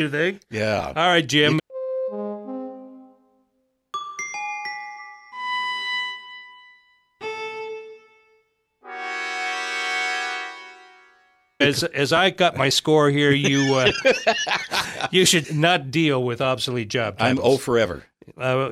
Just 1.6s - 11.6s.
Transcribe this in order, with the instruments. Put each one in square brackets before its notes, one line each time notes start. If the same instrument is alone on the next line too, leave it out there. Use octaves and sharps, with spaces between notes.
[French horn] C5
G#3
C4
[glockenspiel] D6
C7
G#5
B6
[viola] B5
[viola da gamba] A4
[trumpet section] B3 E4 F#4 G4 A#4 C#5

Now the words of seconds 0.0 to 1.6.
you think? Yeah. All right, Jim.